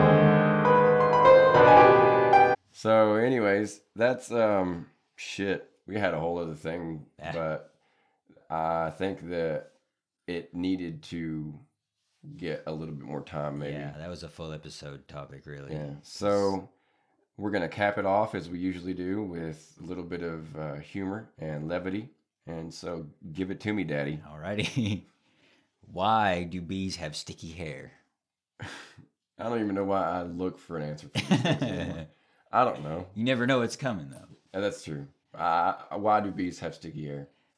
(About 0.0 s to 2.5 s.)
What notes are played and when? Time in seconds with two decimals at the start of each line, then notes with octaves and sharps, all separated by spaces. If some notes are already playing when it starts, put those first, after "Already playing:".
Already playing: D#2 D3 G#3 C5
0.65 B4 B5
1.00 C6
1.13 B5
1.25 C5 C6
1.54 B2 B3 D4 B4 B5
1.68 G#5
1.77 G4 G5
2.33 G5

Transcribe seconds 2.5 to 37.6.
So, anyways, that's um shit. We had a whole other thing, but I think that it needed to get a little bit more time, maybe. Yeah, that was a full episode topic, really. Yeah. So we're gonna cap it off as we usually do with a little bit of uh, humor and levity. And so, give it to me, Daddy. Alrighty. Why do bees have sticky hair? I don't even know why I look for an answer for anymore. I don't know. You never know what's coming though, And that's true. Uh, why do bees have sticky hair?